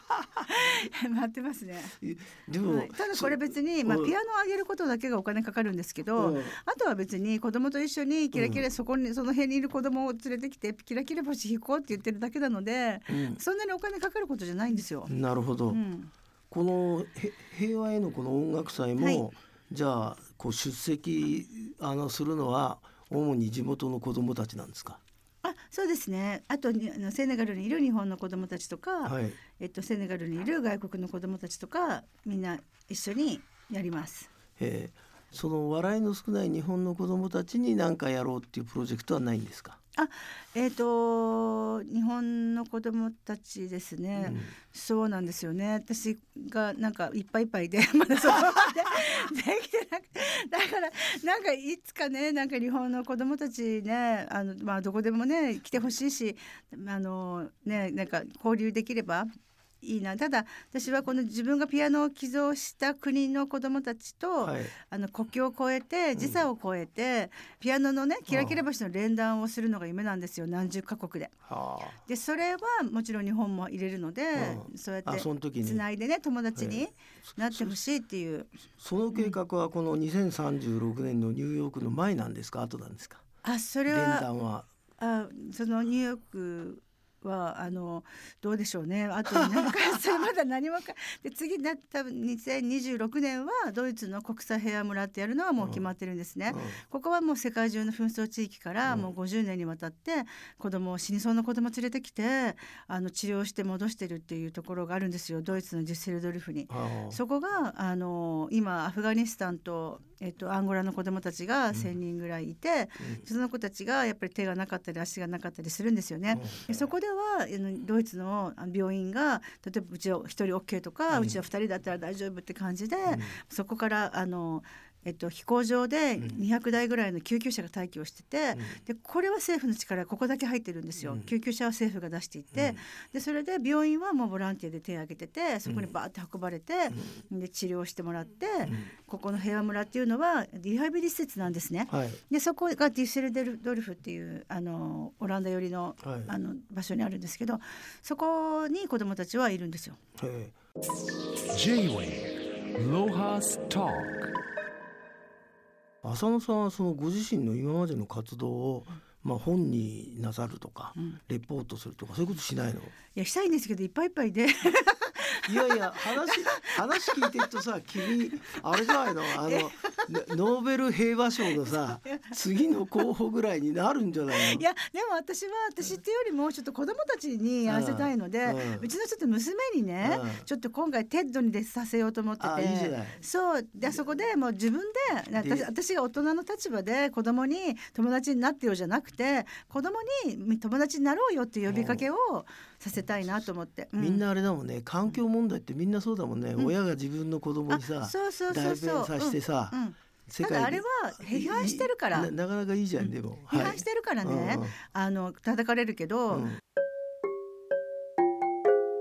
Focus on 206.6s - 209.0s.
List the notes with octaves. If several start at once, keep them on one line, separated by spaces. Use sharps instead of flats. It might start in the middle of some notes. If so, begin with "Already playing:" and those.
C#5
G4
C#5
F4 G5
G5
G#4 C5 F5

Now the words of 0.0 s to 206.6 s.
回ってますね。えでも、はい、ただこれ別に、まあ、うん。ピアノを上げることだけがお金かかるんですけど、うん。あとは別に子供と一緒にキラキラ、そこにその辺にいる子供を連れてきてキラキラ星引こうって言ってるだけなので、うん。そんなにお金かかることじゃないんですよ。なるほど、うん、このへ平和へのこの音楽祭も、はい。じゃあこう出席あのするのは主に地元の子どもたちなんですか？あそうですねあとにあのセネガルにいる日本の子供たちとか、はい。えっと、セネガルにいる外国の子供たちとかみんな一緒にやります。えーその笑いの少ない日本の子どもたちに何かやろうっていうプロジェクトはないんですか？あえっ、と日本の子供たちですね、うん。そうなんですよね。私がなんかいっぱいいっぱいで まだそこまで できてなくて。だからなんかいつかねなんか日本の子供たちねあの、まあ、どこでもね来てほしいしあのねなんか交流できればいいな。ただ私はこの自分がピアノを寄贈した国の子供たちと、はい。あの国境を越えて時差を越えて、ピアノのねキラキラ星の連弾をするのが夢なんですよ。何十カ国で。はあ。でそれはもちろん日本も入れるので、うん。そうやってつないでね友達にえなってほしいっていう、その計画はこの2036年のニューヨークの前なんですか？後なんですか？あそれは。あそのニューヨークはあのどうでしょうね。あと何か それまだ何もかで次な多分2026年はドイツの国際平和村ってやるのはもう決まってるんですね。うん。ここはもう世界中の紛争地域からもう50年にわたって 子供を死にそうな子供連れてきてあの治療して戻してるっていうところがあるんですよ。ドイツのデュッセルドルフに。はあ。そこがあの今アフガニスタンと、えっと、アンゴラの子どもたちが1,000人ぐらいいて、その子たちがやっぱり手がなかったり足がなかったりするんですよね。でそこでは ドイツの病院が例えばうちは1人 OK とか、うちは2人だったら大丈夫って感じで、そこからあの えっと、飛行場で200台ぐらいの救急車が待機をしてて、でこれは政府の力ここだけ入ってるんですよ、救急車は政府が出していて、でそれで病院はもうボランティアで手を挙げててそこにバーって運ばれて、で治療してもらって、ここの平和村っていうのはリハビリ施設なんですね。はい。でそこがデュッセルデルドルフっていうあのオランダ寄りの,、はい。あの場所にあるんですけどそこに子どもたちはいるんですよ。え。J-Wave Lohas Talk. ー浅野さんはそのご自身の今までの活動を、まあ、本になさるとか、レポートするとかそういうことしないの？いやしたいんですけどいっぱいいっぱいでいやいや話話聞いてるとさ君あれじゃないの？あの ねノーベル平和賞のさ次の候補ぐらいになるんじゃないの？いやでも私は私っていうよりもちょっと子供たちにやらせたいので、うん、うちのちょっと娘にね、うん。ちょっと今回 TED に出させようと思ってて。あいいじゃない。そう。でそこでもう自分でで私私が大人の立場で子供に友達になってよじゃなくて子供に友達になろうよっていう呼びかけをさせたいなと思って、うみんなあれだもんね。環境問題ってみんなそうだもんね、親が自分の子供にさ代弁させてさ、うん。うん。世ただあれは批判してるから。ななかなかいいじゃん、でも。批判してるからね、うんうん。あの叩かれるけど、うん。